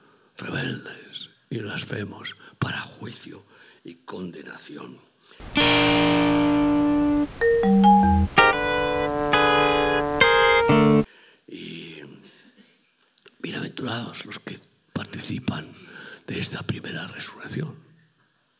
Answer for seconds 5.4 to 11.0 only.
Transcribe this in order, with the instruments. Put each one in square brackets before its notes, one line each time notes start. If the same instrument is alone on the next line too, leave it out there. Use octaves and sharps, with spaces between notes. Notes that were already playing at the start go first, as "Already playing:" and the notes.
[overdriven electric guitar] D4 A#4
[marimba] A#4
G3
G#5
E2
[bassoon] G#2 [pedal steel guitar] G4 A#4
[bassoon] D3 [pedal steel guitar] B4
[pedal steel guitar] G#4 B4
[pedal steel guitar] G#4 C5 [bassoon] A#4
[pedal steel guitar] D3 A3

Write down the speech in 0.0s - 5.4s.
rebeldes y blasfemos para juicio y condenación.